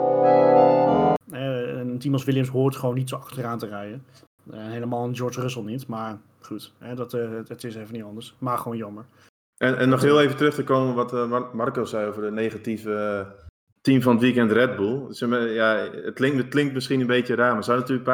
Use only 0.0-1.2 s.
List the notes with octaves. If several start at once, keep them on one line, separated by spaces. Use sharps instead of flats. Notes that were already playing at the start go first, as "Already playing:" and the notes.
Already playing: C3 E3 B3 D4
E5 G#5
F5 A5
E2 D3 G#3 B3 D4 D5 F5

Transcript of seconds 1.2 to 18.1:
Eh, een team als Williams hoort gewoon niet zo achteraan te rijden. Eh, helemaal een George Russell niet. Maar goed, hè, dat, eh, het, het is even niet anders. Maar gewoon jammer. En, en nog heel even terug te komen wat eh, Mar- Marco zei over de negatieve eh, team van het weekend Red Bull. Ze, ja, het, klinkt, het klinkt misschien een beetje raar, maar ze hadden natuurlijk een